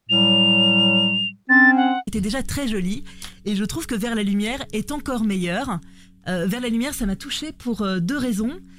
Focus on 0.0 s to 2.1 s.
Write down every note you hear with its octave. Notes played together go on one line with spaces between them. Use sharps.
A2 F#3 G3 F7
C4 C#4 A6
F#5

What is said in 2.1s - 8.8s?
était déjà très jolie. Et je trouve que Vers la lumière est encore meilleur. Euh, Vers la lumière, ça m'a touché pour euh, deux raisons.